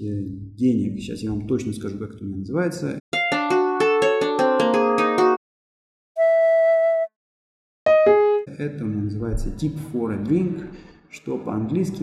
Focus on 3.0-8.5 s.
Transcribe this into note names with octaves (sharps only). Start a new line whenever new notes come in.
F5
D4
F#4
A4
C#5
D4
C4
A#3
G#4
D#4
F#4
E5
D#5
G#4